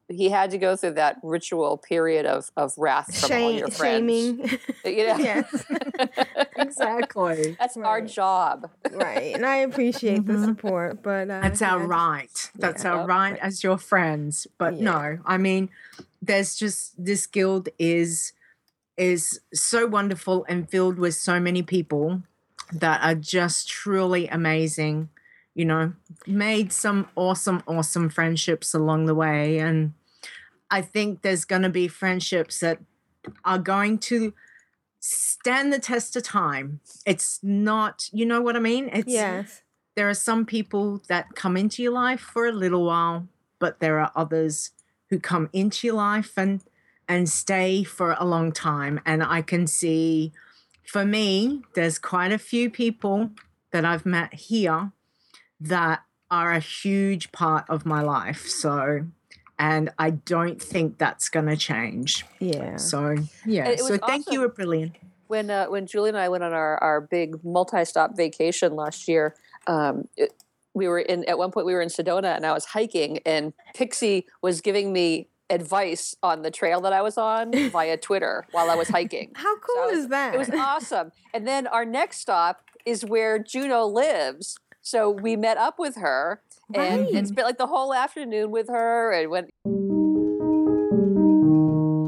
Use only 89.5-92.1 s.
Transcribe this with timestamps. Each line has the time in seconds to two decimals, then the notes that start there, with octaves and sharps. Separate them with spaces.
89.65 G3
89.90 D#4
90.15 G#4
90.40 D#4
90.66 G#4
90.91 G3
91.16 D#4
91.42 D#3
91.68 D#3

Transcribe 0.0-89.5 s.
he had to go through that ritual period of of wrath from all your friends. shaming. You know? yes. exactly. That's our job. right. And I appreciate the support. But uh, That's our yeah, right. That's Yeah. our right as your friends. But Yeah. no, I mean, there's just this guild is is so wonderful and filled with so many people that are just truly amazing. You know, made some awesome, awesome friendships along the way. And I think there's going to be friendships that are going to stand the test of time. It's not, you know what I mean? It's Yes. there are some people that come into your life for a little while, but there are others who come into your life and and stay for a long time. And I can see for me, there's quite a few people that I've met here that are a huge part of my life. So and I don't think that's going to change. Yeah. So, yeah. It- it so was thank you, awesome. Brilliant. when uh, when Julie and I went on our, our big multi-stop vacation last year, um, it, we were in at one point we were in Sedona and I was hiking and Pixie was giving me advice on the trail that I was on via Twitter while I was hiking. How cool So was- is that? It was awesome. And then our next stop is where Juno lives. So we met up with her and, and Right. spent like the whole afternoon with her and went,